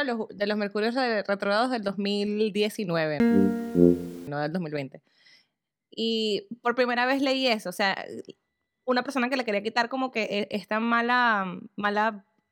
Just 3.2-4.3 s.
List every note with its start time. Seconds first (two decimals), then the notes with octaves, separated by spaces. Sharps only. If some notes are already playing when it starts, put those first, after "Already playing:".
Already playing: A#3
3.32 G2
3.76 F2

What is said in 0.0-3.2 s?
los, de los Mercurios retrógrados del 2019,